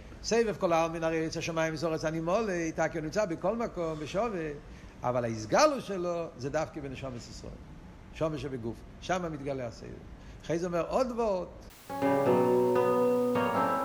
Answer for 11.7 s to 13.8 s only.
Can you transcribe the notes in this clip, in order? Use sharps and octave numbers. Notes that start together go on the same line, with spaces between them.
C#4
C#3 G3
B2 F#3
B3
G3 A#3 C#5 D#5
A3 C4 C#4 E4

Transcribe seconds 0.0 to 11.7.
סבב כל העלמין הרי יצא שמיים מסורץ אני מולה, איתה כי הוא נמצא בכל מקום, בשווה, אבל ההסגלו שלו זה דווקא בנשומת ישראל. שומש שבגוף, שם מתגלה הסבב. אחרי זה אומר עוד ועוד,